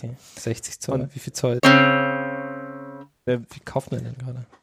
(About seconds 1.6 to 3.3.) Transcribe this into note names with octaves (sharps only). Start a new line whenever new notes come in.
C#3 C4 C#5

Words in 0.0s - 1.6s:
Okay. 60 Zoll. Und wie viel Zoll?